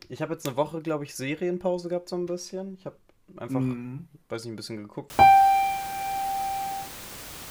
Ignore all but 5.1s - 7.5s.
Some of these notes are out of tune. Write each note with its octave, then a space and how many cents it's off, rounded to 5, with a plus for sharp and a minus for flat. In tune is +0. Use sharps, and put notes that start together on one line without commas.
G5 -5